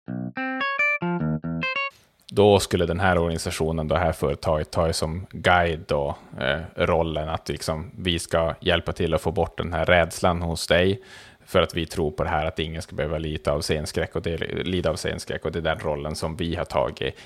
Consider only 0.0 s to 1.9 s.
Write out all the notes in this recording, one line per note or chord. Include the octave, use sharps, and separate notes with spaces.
B1
C4
C#5
D5
F3
D#2
E2
C5
C#5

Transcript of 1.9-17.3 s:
då skulle den här organisationen, det här företaget, ta som guide då, eh, rollen att liksom, vi ska hjälpa till att få bort den här rädslan hos dig för att vi tror på det här att ingen ska behöva lida av scenskräck och det, lida av scenskräck och det är den rollen som vi har tagit.